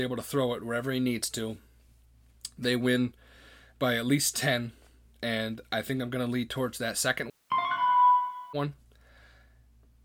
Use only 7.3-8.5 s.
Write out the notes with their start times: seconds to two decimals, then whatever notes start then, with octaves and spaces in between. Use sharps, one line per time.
7.52 C6
7.58 F5
7.65 C#6
7.71 F#6
7.78 B5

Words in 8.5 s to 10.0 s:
one.